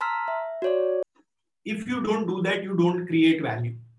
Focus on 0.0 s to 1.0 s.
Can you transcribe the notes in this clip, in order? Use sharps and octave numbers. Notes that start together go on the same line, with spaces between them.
A5 A#5 C6 E6 F6 B6
E5
F#4 C#5 D5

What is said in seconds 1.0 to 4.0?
If you don't do that you don't create value